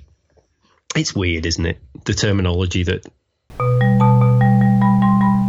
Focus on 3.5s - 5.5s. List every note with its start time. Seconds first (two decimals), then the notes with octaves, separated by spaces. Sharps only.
3.60 B2
3.81 G3
4.00 B2 A5
4.21 B2
4.41 G3
4.61 G3
4.81 G3 B5
5.02 G3 C6
5.21 G3 B5